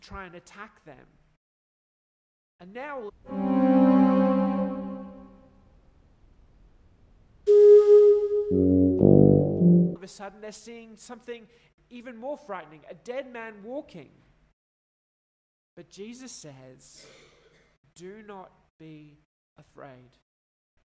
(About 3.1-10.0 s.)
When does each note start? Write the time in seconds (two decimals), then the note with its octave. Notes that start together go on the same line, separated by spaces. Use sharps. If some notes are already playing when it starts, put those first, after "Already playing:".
3.27 G3 C4 C#4
7.47 G#4
8.51 F#2
9.00 G1
9.60 F3